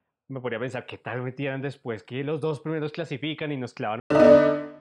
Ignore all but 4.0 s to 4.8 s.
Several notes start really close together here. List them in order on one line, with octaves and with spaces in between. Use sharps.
D3 D#4 B3 D4